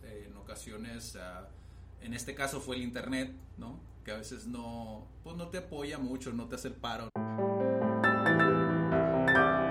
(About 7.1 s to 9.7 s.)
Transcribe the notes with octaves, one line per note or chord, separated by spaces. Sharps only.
A2
G3
C4
A2
G3 E6 A6
E3 A6
E6 A6
E3
E3
C2
C3
A6
C2 D6 G6